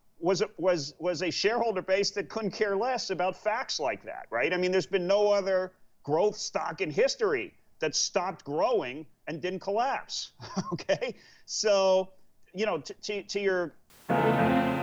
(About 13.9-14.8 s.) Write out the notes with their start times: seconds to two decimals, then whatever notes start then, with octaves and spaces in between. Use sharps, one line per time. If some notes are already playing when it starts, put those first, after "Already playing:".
14.08 E2 C#3 F3 G#3 A3 B3
14.38 F2 C#3 F3 C4